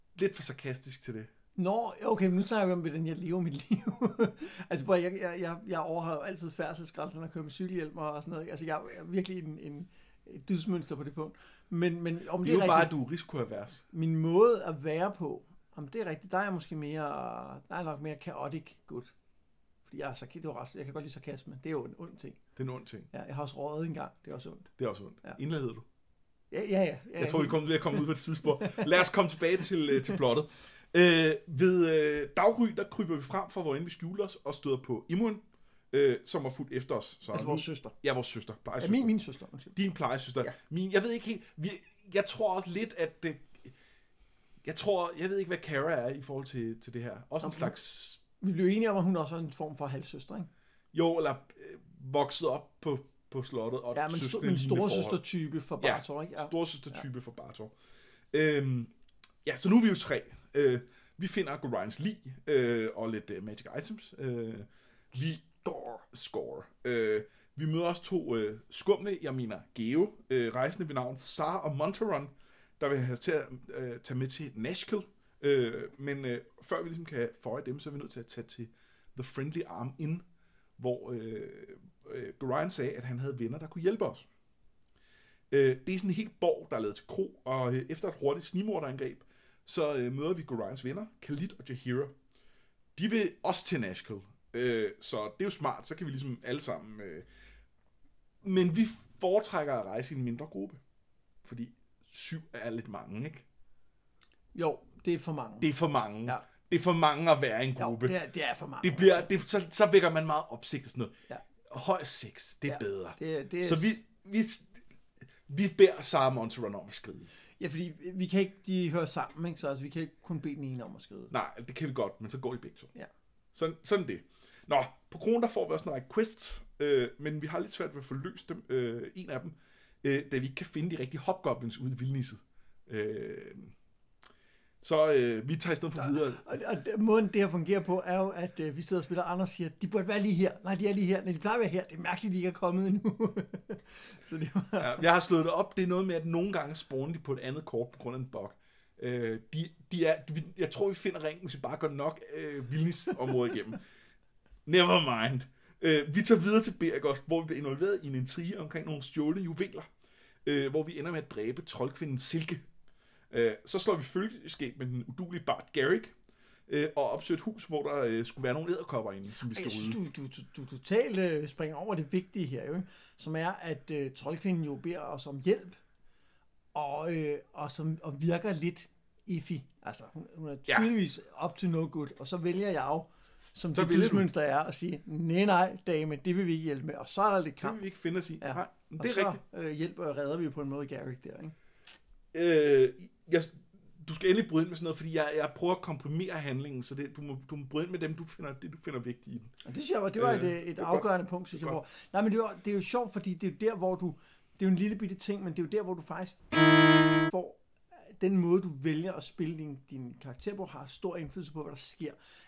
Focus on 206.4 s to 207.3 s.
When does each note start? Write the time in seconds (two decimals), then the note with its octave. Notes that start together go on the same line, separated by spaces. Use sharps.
206.54 D#3 E4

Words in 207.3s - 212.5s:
får, den måde, du vælger at spille din, din karakter på, har stor indflydelse på, hvad der sker.